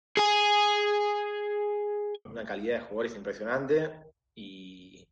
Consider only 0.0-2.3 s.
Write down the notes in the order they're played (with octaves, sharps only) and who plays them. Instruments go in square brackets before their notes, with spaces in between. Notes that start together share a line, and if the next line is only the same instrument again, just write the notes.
[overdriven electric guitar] G#4 G#5